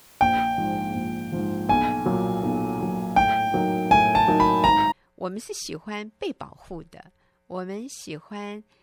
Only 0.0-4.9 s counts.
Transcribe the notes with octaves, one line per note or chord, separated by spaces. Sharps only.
A#1 G5
G#2 F3
A#1
G#2 F3
B1 G#5
A#2 F#3
B1
A#2 F#3
A2 G5
F#3 A#3 D#4
A2 G#5
A5
F#3 A#3 D#4
B5
G#1 A#5